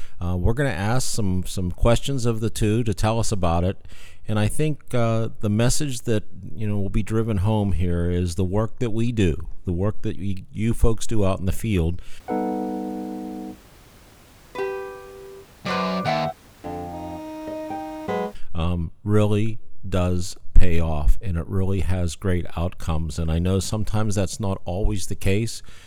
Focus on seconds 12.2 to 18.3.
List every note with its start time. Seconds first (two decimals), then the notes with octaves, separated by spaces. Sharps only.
12.28 G3 B3 D#4 A4 B4 F#5
14.55 G4 B4
15.66 F#2 B4 C5 D5
16.05 D#2 E5 F#5 G5
16.64 F2 D3
16.92 D#4
17.47 D#5
17.70 G5
18.08 F#3 G#3 B4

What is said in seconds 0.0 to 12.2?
Uh, we're going to ask some some questions of the two to tell us about it. And I think uh, the message that you know will be driven home here is the work that we do, the work that you, you folks do out in the field,